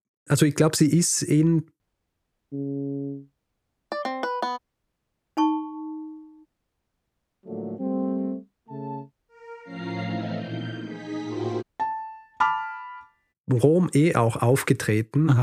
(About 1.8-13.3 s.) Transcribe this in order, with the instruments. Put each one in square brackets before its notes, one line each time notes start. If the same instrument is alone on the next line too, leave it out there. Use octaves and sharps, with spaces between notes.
[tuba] C#3
[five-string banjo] D5
C4
B4
B3
[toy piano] D#4 A5 C#6
[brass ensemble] A2 D3 F3 F#3 A3 A#3
G3 A3 A#3 C4
C#3 A3 A5
[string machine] A#4
A2 F3 C#4 F5 A#5 C7
E3 F3 A3 C4 D#4 E4
A#2 G6
D#4 G#4 B6
A2 A#3 F4 F#4 C5 G5
[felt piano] A5
A5 B5 D6 F6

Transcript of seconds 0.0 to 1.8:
Also ich glaube, sie ist in